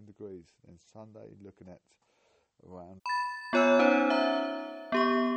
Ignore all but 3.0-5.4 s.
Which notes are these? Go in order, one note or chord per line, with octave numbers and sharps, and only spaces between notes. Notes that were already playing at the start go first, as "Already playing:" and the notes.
B5 A6
B3 F4 C#5 G#5 E6
C#4 D#4 C5
E5 A#5
B3 G4 C#6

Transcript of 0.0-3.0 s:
degrees. Then Sunday, looking at around